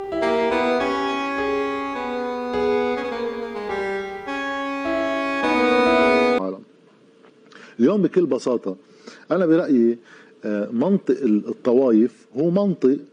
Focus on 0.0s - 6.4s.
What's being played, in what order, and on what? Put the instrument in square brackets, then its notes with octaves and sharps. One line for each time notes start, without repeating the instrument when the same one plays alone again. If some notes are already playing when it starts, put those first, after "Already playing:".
Already playing: [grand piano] G4
E4
[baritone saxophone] A#3 [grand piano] G4
[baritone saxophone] B3 [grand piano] E4
[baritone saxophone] C#4 [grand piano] G4
[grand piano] G#4
[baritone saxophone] B3
[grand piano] G#4
[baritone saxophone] C#4
B3
A#3
A#3
A#3
G#3
[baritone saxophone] G3 [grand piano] G4
[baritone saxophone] C#4
[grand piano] E4
[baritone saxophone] B3 [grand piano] D#4
[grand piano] A#3
C#4
E4
G#4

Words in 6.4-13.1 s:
العالم. اليوم بكل بساطة أنا برأيي منطق الطوائف هو منطق